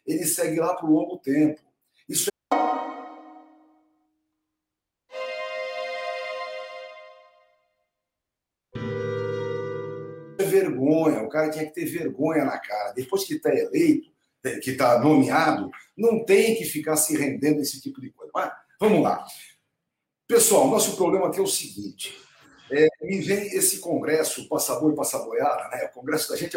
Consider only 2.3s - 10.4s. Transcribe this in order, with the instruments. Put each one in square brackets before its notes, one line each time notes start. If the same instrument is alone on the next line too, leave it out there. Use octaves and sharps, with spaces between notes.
[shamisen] D#4 D#5 F#5
[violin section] C5 D#5 F5 C6
[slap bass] A2 D3 D#3 [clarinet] G4 [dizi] A#4 [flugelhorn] B4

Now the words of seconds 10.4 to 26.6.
é vergonha, o cara tinha que ter vergonha na cara. Depois que está eleito, que está nomeado, não tem que ficar se rendendo a esse tipo de coisa. Mas, vamos lá. Pessoal, nosso problema aqui é o seguinte. É, me vem esse congresso Passaboi e Passaboiada, né? O congresso da gente